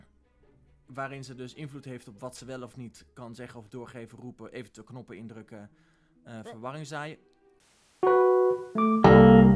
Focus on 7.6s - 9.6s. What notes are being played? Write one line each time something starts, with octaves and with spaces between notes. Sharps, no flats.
F#4 B4
A3 D6
C2 G3 A#3 A4